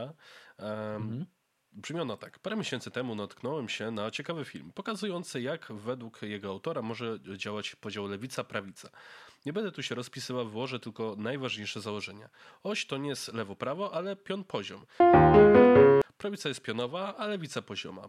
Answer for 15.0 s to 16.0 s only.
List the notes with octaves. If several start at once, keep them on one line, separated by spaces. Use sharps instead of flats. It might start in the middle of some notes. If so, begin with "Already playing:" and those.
Already playing: F4
D#2
G#3
B3
C#3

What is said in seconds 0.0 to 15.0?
Um, mhm. Brzmiona tak. Parę miesięcy temu natknąłem się na ciekawy film, pokazujący jak według jego autora może działać podział lewica-prawica. Nie będę tu się rozpisywał, włożę tylko najważniejsze założenia. Oś to nie jest lewo-prawo, ale pion poziom.